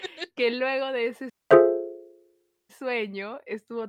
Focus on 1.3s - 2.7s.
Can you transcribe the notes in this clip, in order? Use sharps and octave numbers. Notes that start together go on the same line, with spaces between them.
F4 G#4 A4 C5 E5